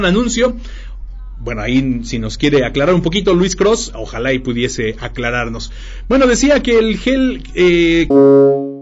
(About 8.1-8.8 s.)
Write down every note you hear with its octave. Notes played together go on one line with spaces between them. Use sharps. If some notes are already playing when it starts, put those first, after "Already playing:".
Already playing: C#3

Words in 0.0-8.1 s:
un anuncio bueno, ahí si nos quiere aclarar un poquito Luis Cross, ojalá y pudiese aclararnos. Bueno, decía que el gel eh,